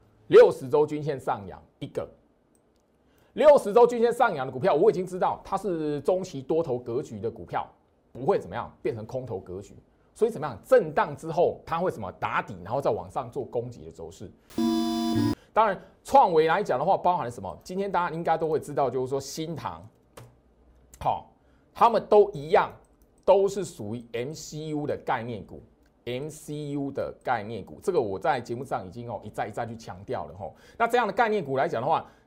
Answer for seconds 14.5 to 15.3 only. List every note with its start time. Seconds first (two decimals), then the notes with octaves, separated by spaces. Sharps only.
14.58 A#3 E4
15.15 A2 D4 E4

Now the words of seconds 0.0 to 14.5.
六十周均线上扬一个，六十周均线上扬的股票，我已经知道它是中期多头格局的股票，不会怎么样变成空头格局，所以怎么样震荡之后，它会什么打底，然后再往上做攻击的走势。